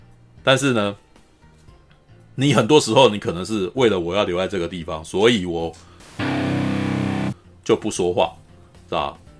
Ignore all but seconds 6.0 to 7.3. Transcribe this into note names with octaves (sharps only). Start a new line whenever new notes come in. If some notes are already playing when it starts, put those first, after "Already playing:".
C2 G2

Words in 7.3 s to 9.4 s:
就不说话，是吧？